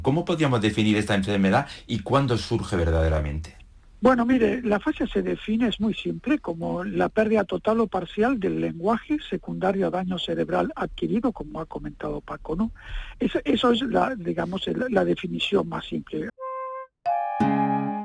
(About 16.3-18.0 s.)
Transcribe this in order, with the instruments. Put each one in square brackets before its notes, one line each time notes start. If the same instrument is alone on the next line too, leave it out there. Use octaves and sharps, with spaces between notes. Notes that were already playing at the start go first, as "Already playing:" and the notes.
[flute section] C5
[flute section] D5 G5 G#5 [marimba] F5
[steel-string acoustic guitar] C#3 [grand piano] G#3